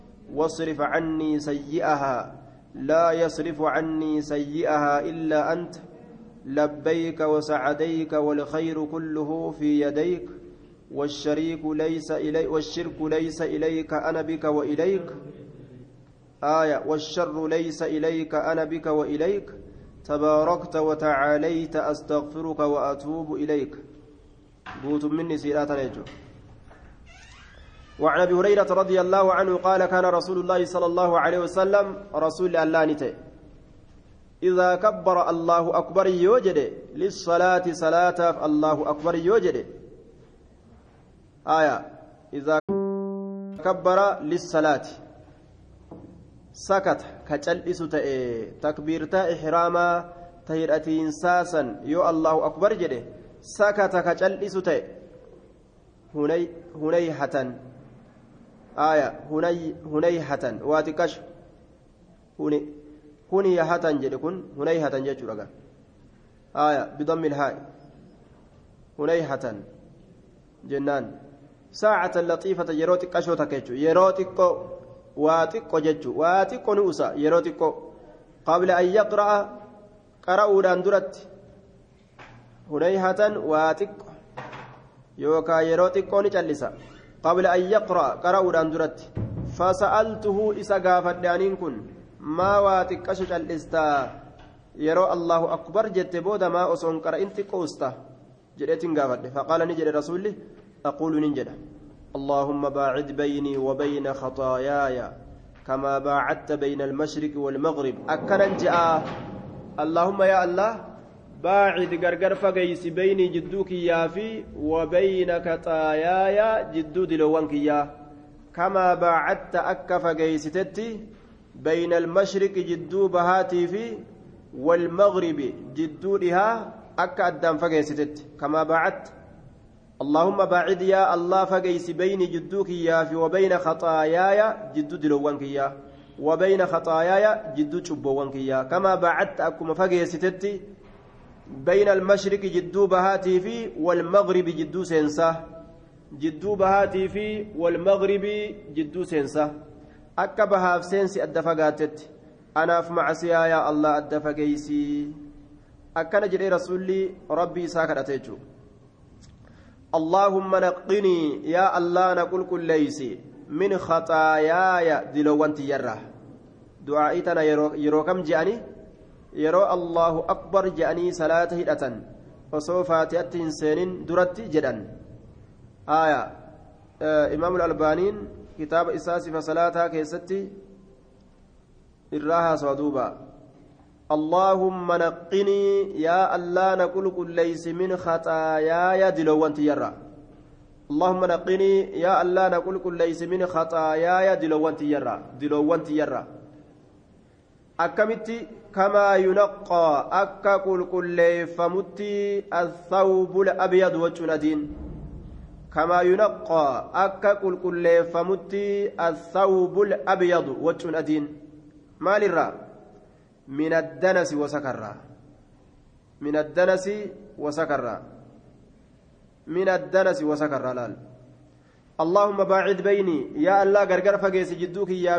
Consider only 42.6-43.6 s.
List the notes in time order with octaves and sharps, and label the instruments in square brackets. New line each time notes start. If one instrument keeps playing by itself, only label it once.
[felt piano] G3